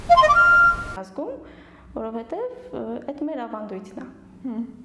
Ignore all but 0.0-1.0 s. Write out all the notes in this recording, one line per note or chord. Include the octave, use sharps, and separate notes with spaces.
F5
C6
D#5
D6
F6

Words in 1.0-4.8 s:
ազգում, որովհետև այդ մեր ավանդույթն է։